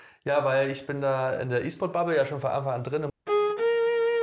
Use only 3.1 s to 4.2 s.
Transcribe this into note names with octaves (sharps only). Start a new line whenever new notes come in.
G#4
A#4